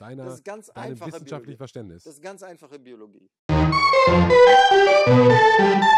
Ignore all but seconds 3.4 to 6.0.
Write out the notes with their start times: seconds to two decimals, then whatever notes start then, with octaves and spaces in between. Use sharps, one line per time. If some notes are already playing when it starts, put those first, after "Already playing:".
3.49 D#2
3.72 C#6
3.93 C5
4.07 F2
4.30 B4
4.47 G5
4.71 G4
4.87 D5
5.06 B2
5.30 A4
5.59 G3
5.82 A5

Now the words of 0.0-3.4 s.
Deiner, das ist ganz einfache wissenschaftlichen Verständnis. Das ist ganz einfache Biologie.